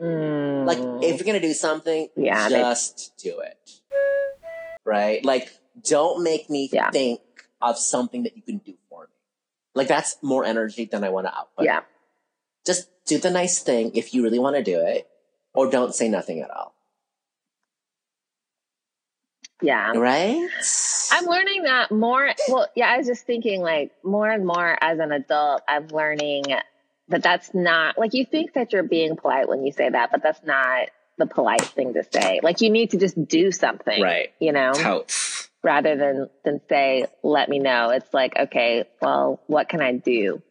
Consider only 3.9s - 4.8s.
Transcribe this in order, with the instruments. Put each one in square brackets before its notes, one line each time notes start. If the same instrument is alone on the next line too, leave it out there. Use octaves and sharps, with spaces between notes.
[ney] C#5
E5